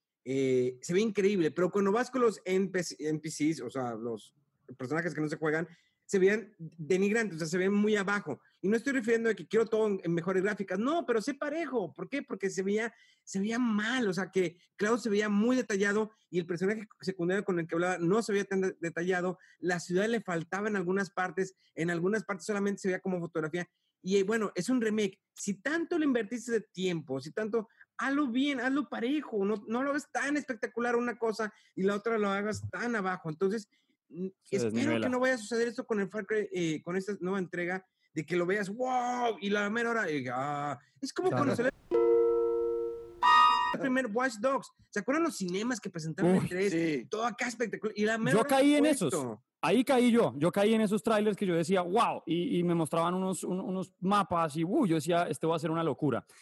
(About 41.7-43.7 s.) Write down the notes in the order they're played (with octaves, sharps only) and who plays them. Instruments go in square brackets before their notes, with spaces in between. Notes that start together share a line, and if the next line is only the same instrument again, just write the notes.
[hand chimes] F4 A#4
[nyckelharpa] A#5 D#6 [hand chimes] B5 D6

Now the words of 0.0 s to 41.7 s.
Eh, se ve increíble, pero cuando vas con los NPCs, o sea, los personajes que no se juegan, se veían denigrantes, o sea, se ven muy abajo. Y no estoy refiriendo a que quiero todo en, mejores gráficas, no, pero sé parejo. ¿Por qué? Porque se veía, se veía mal, o sea, que Cloud se veía muy detallado y el personaje secundario con el que hablaba no se veía tan detallado. La ciudad le faltaba en algunas partes, en algunas partes solamente se veía como fotografía. Y eh, bueno, es un remake. Si tanto le invertiste de tiempo, si tanto, hazlo bien, hazlo parejo, no, no lo hagas tan espectacular una cosa y la otra lo hagas tan abajo. Entonces, espero que no vaya a suceder esto con el Far Cry, eh, con esta nueva entrega, de que lo veas, wow, y la mera hora, ah, es como cuando salió